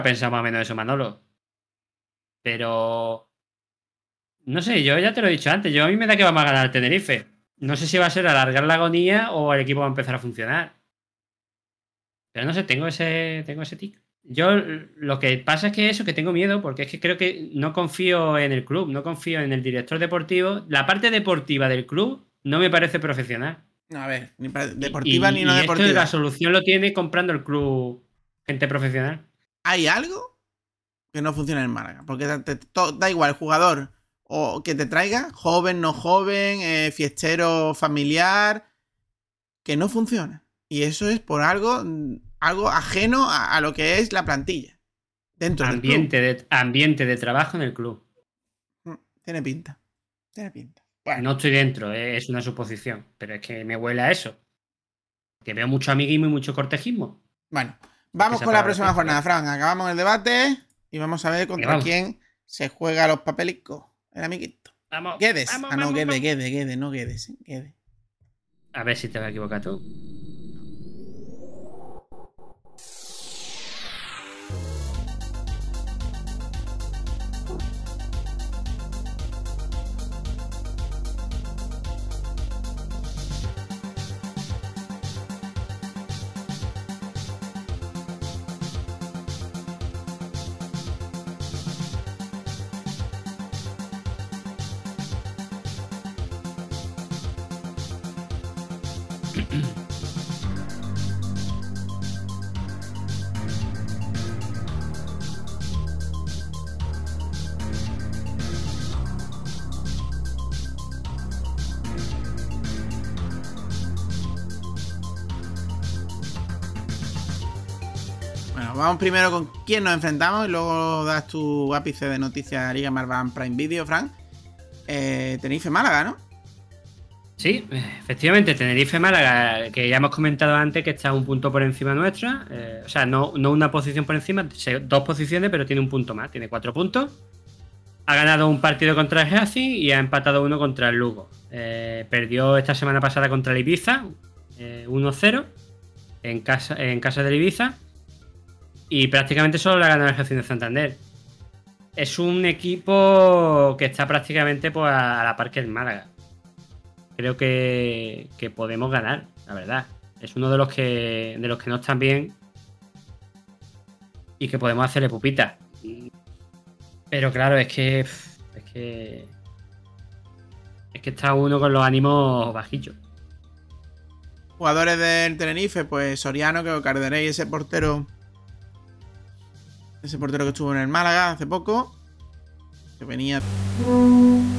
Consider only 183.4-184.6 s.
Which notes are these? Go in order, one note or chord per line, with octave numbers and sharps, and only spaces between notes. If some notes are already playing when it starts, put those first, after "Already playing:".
Already playing: G2
B3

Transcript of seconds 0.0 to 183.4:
ha pensado más o menos eso Manolo. Pero no sé, yo ya te lo he dicho antes. Yo a mí me da que vamos a ganar Tenerife. No sé si va a ser alargar la agonía o el equipo va a empezar a funcionar. Pero no sé, tengo ese, tengo ese tic. Yo lo que pasa es que eso, que tengo miedo, porque es que creo que no confío en el club, no confío en el director deportivo. La parte deportiva del club no me parece profesional. No, a ver, ni deportiva Y- ni no y esto deportiva. la solución lo tiene comprando el club gente profesional. hay algo que no funciona en Málaga. Porque te- da igual el jugador o que te traiga, joven, no joven, eh, fiestero, familiar, que no funciona. Y eso es por algo, mm, algo ajeno a, a lo que es la plantilla. Dentro del club. Ambiente de, ambiente de trabajo en el club. Tiene pinta. Tiene pinta. No estoy dentro, eh, es una suposición, pero es que me huele a eso. Que veo mucho amiguismo y mucho cortejismo. Bueno, vamos con la próxima jornada, Fran. Acabamos el debate y vamos a ver contra quién se juega los papelicos. El amiguito. Vamos. Guedes. vamos, ah, no, vamos, Guedes, vamos. Guedes, Guedes, no Guedes. eh, Guedes. A ver si te vas a equivocar tú. Vamos primero con quién nos enfrentamos y luego das tu ápice de noticias de Liga Marvan Prime Video, Frank. Eh, Tenerife Málaga, ¿no? Sí, efectivamente, Tenerife Málaga, que ya hemos comentado antes que está un punto por encima nuestra. eh, o sea, no, no una posición por encima, dos posiciones, pero tiene un punto más, tiene cuatro puntos. Ha ganado un partido contra el Racing y ha empatado uno contra el Lugo. Eh, perdió esta semana pasada contra el Ibiza, eh, 1-0, en casa, en casa del Ibiza. Y prácticamente solo le ha ganado el Racing de Santander. Es un equipo que está prácticamente pues, a la par que el Málaga creo que, que podemos ganar, la verdad. Es uno de los que de los que no están bien y que podemos hacerle pupita. Pero claro, es que es que es que está uno con los ánimos bajillos. Jugadores del Tenerife, pues Soriano, que Cardeney, ese portero. Ese portero que estuvo en el Málaga hace poco. Que venía